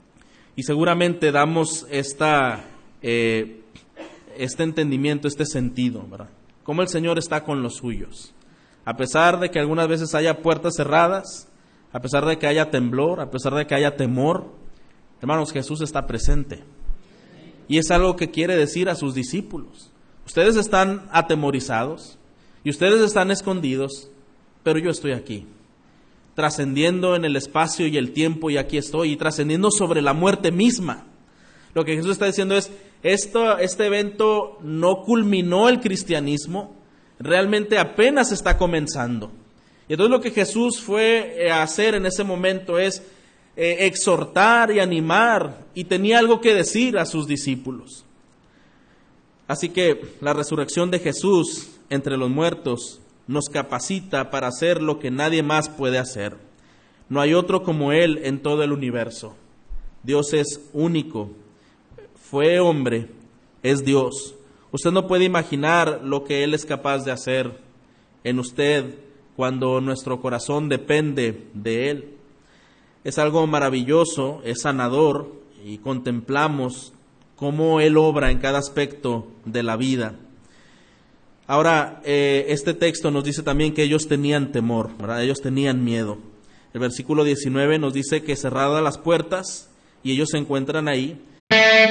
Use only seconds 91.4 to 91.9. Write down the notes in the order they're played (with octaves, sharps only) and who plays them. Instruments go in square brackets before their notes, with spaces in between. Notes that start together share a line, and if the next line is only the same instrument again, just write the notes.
[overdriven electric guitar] A3